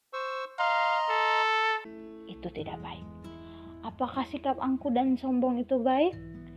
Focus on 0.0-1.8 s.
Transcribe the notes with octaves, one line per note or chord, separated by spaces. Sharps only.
C5 C#6 E6
D#5 F5 A#5 C6
A4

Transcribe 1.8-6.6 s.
Itu tidak baik. Apakah sikap angku dan sombong itu baik?